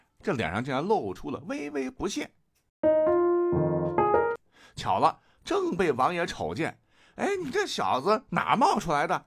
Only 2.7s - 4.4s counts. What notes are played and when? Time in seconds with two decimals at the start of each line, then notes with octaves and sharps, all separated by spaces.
2.83 D#4
3.07 F4
3.52 F2 D#3
3.98 G#4
4.14 A#4